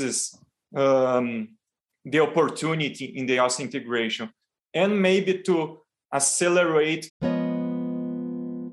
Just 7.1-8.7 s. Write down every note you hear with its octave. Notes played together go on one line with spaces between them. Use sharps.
F3 G#3 B3 F4 C#5 D#5